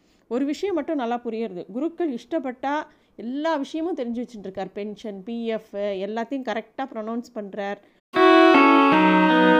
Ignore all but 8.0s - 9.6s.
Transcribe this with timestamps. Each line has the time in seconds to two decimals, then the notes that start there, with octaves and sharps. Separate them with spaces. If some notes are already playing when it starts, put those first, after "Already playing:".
8.16 E4 F#4
8.54 C#4 A4
8.92 F#3 D#4
9.30 B3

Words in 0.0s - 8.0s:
ஒரு விஷயம் மட்டும் நல்லா புரியுறது. குருக்கள் இஷ்டப்பட்டால் எல்லா விஷயமும் தெரிஞ்சு வச்சுட்டுருக்கார். பென்ஷன் பிஎஃப் எல்லாத்தையும் கரெக்டாக ப்ரொனவுன்ஸ் பண்ணுறார்